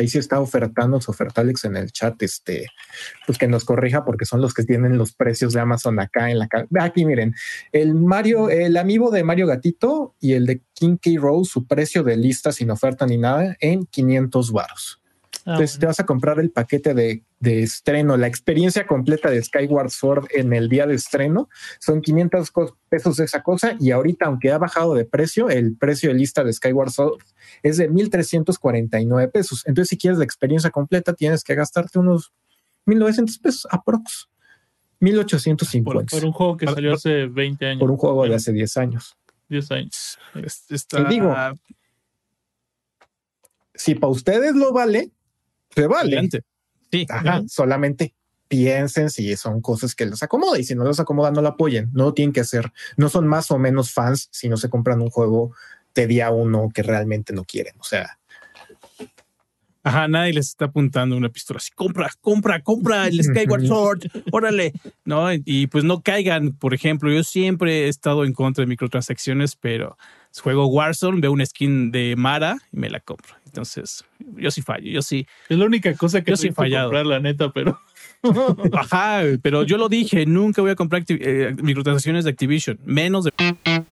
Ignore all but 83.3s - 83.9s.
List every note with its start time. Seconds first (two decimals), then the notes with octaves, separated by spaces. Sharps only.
83.40 F3
83.67 E3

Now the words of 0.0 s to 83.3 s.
Ahí sí está ofertando su Alex en el chat. Este, pues que nos corrija porque son los que tienen los precios de Amazon acá en la Aquí miren, el Mario, el amigo de Mario Gatito y el de King K. Rose, su precio de lista sin oferta ni nada en 500 baros. Ah, Entonces te vas a comprar el paquete de, estreno, la experiencia completa de Skyward Sword en el día de estreno. Son 500 pesos de esa cosa y ahorita, aunque ha bajado de precio, el precio de lista de Skyward Sword es de 1.349 pesos. Entonces, si quieres la experiencia completa, tienes que gastarte unos 1.900 pesos aprox. 1850. Por, un juego que salió hace 20 años. Por un juego de hace 10 años. 10 años. Está... digo, si para ustedes lo vale, se vale. Sí. solamente piensen si son cosas que les acomoda y si no les acomoda, no lo apoyen. No tienen que hacer, no son más o menos fans si no se compran un juego de día uno que realmente no quieren. O sea, Ajá, nadie les está apuntando una pistola así, compra, compra, compra el Skyward Sword, órale, ¿no? Y pues no caigan, por ejemplo, yo siempre he estado en contra de microtransacciones, pero juego Warzone, veo una skin de Mara y me la compro. Entonces, yo sí fallo, yo sí. Es la única cosa que yo sí fallado. comprar, la neta, pero... Ajá, pero yo lo dije, nunca voy a comprar eh, microtransacciones de Activision, menos de